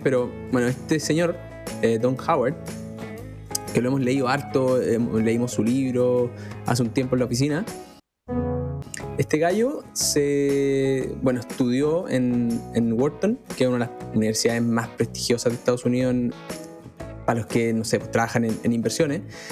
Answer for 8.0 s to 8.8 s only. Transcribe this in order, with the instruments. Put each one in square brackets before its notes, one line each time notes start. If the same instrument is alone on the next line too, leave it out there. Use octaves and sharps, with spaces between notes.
[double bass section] E2 C#3 B3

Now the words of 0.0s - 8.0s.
Pero bueno, este señor, eh, Don Howard, que lo hemos leído harto, eh, leímos su libro hace un tiempo en la oficina.